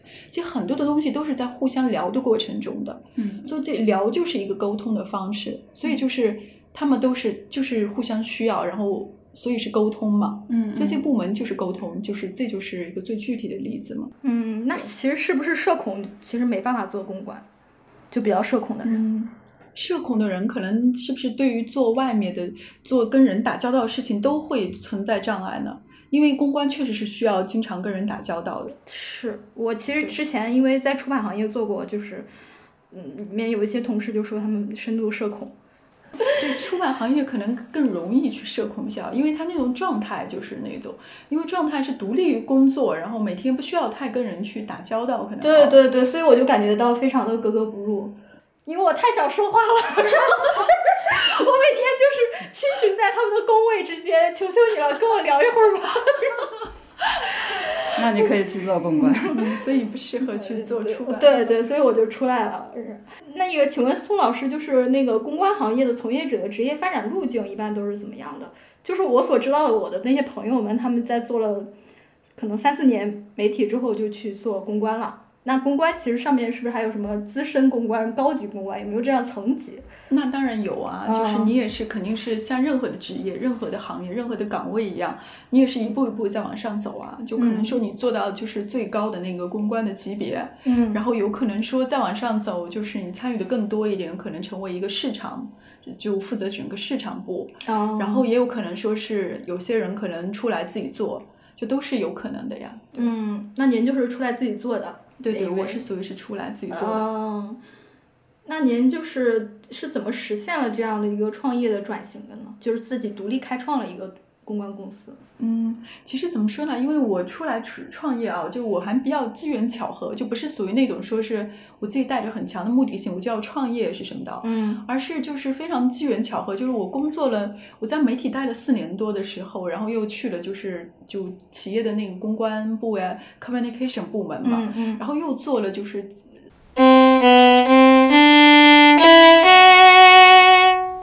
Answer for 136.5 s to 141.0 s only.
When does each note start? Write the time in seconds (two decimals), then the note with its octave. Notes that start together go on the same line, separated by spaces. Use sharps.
136.78 C4
137.22 B3
137.67 C4
138.11 D4
138.99 E4
139.44 F#4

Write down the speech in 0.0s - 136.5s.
其实很多的东西都是在互相聊的过程中的，嗯，所以这聊就是一个沟通的方式，所以就是他们都是就是互相需要，然后。所以是沟通嘛，嗯，所以这部门就是沟通，就是这就是一个最具体的例子嘛。嗯，那其实是不是社恐其实没办法做公关，就比较社恐的人，社恐的人可能是不是对于做外面的、做跟人打交道的事情都会存在障碍呢？因为公关确实是需要经常跟人打交道的。是我其实之前因为在出版行业做过，就是嗯，里面有一些同事就说他们深度社恐。对出版行业可能更容易去社恐一下，因为他那种状态就是那种，因为状态是独立工作，然后每天不需要太跟人去打交道，可能对对对，所以我就感觉到非常的格格不入，因为我太想说话了， 我每天就是逡巡在他们的工位之间，求求你了，跟我聊一会儿吧。那你可以去做公关，所以不适合去做出版。对对，所以我就出来了。那个，请问宋老师，就是那个公关行业的从业者的职业发展路径一般都是怎么样的？就是我所知道的，我的那些朋友们，他们在做了可能三四年媒体之后，就去做公关了。那公关其实上面是不是还有什么资深公关、高级公关？有没有这样层级？那当然有啊，就是你也是肯定是像任何的职业、任何的行业、任何的岗位一样，你也是一步一步在往上走啊。就可能说你做到就是最高的那个公关的级别，嗯，然后有可能说再往上走，就是你参与的更多一点，可能成为一个市场，就负责整个市场部。哦，然后也有可能说是有些人可能出来自己做，就都是有可能的呀。嗯，那您就是出来自己做的。对对，我是属于是出来自己做的。哦，那您就是是怎么实现了这样的一个创业的转型的呢？就是自己独立开创了一个公关公司。嗯，其实怎么说呢？因为我出来创创业啊，就我还比较机缘巧合，就不是属于那种说是我自己带着很强的目的性，我就要创业是什么的，嗯，而是就是非常机缘巧合，就是我工作了，我在媒体待了四年多的时候，然后又去了就是就企业的那个公关部呀，communication 部门嘛，嗯嗯，然后又做了就是